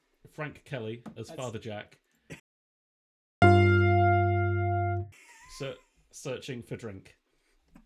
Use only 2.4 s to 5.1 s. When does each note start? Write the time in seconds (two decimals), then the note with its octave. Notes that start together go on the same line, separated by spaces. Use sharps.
3.42 G2 F4 F5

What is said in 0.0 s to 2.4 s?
Frank Kelly as That's- Father Jack,